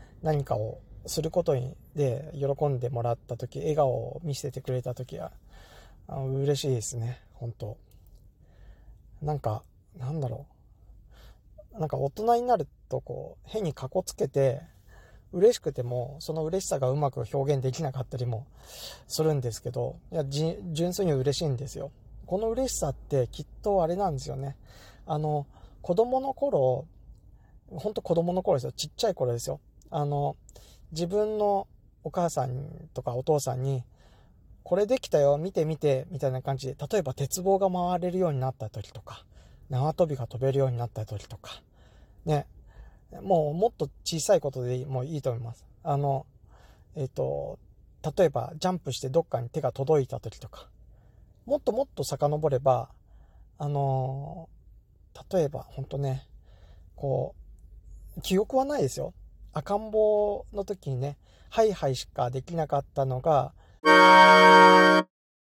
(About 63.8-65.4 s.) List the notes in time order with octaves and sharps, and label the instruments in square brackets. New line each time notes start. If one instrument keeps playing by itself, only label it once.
[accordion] F#3 D#4 A#4 C#6 G6